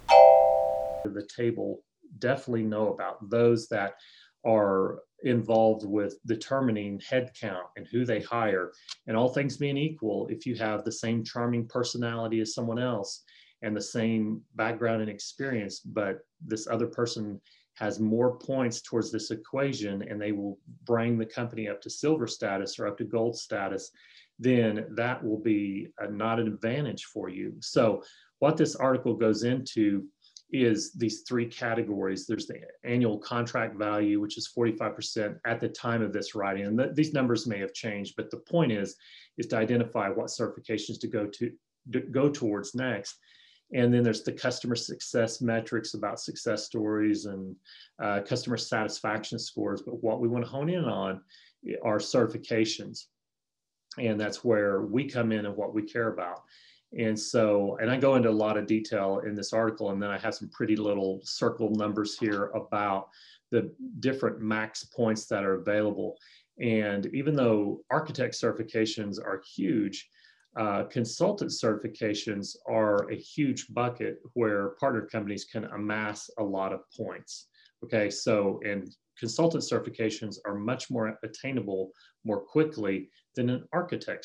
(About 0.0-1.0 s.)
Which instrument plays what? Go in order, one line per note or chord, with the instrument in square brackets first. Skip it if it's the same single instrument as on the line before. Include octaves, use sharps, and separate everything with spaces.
[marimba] C5 D5 E5 G5 G#5 A#5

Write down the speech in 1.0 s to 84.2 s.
of the table definitely know about. Those that are involved with determining headcount and who they hire. And all things being equal, if you have the same charming personality as someone else and the same background and experience, but this other person has more points towards this equation and they will bring the company up to silver status or up to gold status, then that will be a, not an advantage for you. So, what this article goes into is these three categories. There's the annual contract value, which is 45% at the time of this writing. And th- these numbers may have changed, but the point is, is to identify what certifications to go to, to go towards next. And then there's the customer success metrics about success stories and uh, customer satisfaction scores. But what we want to hone in on are certifications. And that's where we come in and what we care about. And so, and I go into a lot of detail in this article, and then I have some pretty little circle numbers here about the different max points that are available. And even though architect certifications are huge, uh, consultant certifications are a huge bucket where partner companies can amass a lot of points. Okay, so, and consultant certifications are much more attainable more quickly than an architect